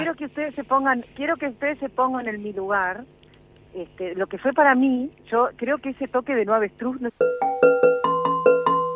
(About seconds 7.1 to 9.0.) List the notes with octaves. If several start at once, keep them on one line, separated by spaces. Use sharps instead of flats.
B4
G5
B4
B4
C6
C6
B4
C6